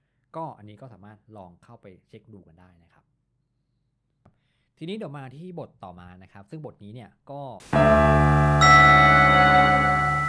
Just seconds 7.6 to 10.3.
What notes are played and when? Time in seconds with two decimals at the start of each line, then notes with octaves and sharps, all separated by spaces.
7.73 D2 E5
8.61 G#2 C#4 F#5 E6 B6